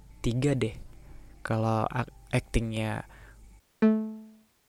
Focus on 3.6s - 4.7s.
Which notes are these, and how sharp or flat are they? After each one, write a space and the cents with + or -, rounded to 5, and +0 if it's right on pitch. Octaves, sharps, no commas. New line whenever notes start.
A3 -15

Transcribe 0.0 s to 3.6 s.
tiga deh. Kalau actingnya